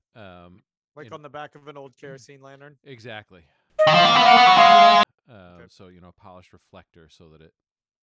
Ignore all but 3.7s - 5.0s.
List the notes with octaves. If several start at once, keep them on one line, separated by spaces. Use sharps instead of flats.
D#5
D#3
F3 F5
A#3
B3
A#3 F#5
B3
F#3
G#3 F5